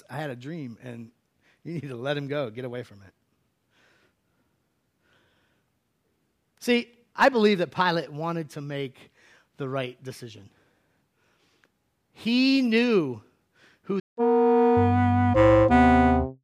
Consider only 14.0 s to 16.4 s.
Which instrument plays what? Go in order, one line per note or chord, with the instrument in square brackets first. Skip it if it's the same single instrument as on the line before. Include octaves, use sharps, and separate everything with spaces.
[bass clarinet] B3 [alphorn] A#4
[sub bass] G2
[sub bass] B1 [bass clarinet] A2 [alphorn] C5
[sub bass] D#2 [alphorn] C3 [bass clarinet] B3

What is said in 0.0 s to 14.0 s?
I had a dream, and you need to let him go. Get away from it. See, I believe that Pilate wanted to make the right decision. He knew who